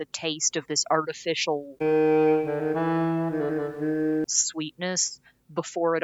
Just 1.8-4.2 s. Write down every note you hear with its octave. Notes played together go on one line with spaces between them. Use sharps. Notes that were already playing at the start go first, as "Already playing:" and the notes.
Already playing: D#3
D3
D#3
E3
D#3
D3
D#3
D3
D#3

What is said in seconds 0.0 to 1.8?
taste of this artificial